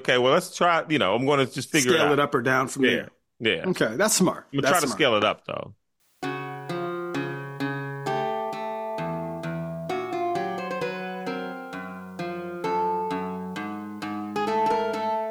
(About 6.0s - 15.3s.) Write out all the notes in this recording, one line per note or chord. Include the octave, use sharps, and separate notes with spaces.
C#3 F#4
F3
C#3
C#3
A3 G4
A3
E2
E2
A#2 F#4
F4
F#3 G4
C5
C5
F#3 B4
C4 A#4
F#2
F3
F#2 A4
F#2
G#2
G#2
G#4
A3 A4
A4
A#4
A3 A4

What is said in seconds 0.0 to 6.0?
Okay, well, let's try. You know, I'm going to just figure Scale it it out. up or down from Yeah, there. yeah. Okay, that's smart. I'm gonna That's try to scale it up though.